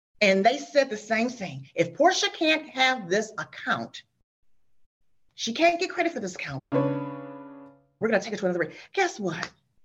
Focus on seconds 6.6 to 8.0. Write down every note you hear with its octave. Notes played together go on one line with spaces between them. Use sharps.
C#3 D4 B4 C#5